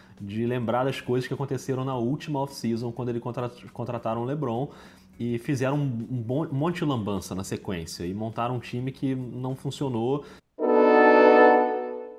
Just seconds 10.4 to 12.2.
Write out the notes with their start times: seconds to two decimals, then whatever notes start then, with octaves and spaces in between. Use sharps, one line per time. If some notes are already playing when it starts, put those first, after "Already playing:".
10.60 B3 D4 D#4 F#4 A4 B4